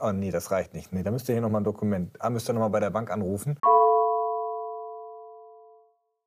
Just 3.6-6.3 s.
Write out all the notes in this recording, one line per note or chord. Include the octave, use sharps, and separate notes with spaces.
A4 F5 B5 C#6